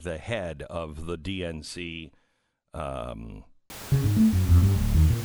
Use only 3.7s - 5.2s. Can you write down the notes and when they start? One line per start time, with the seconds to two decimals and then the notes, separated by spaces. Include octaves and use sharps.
3.92 C#3
4.04 G#2
4.16 A3
4.32 F#2
4.49 F2
4.62 G2
4.76 D1
4.94 D#2
5.10 A#2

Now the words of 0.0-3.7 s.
the head of the DNC um,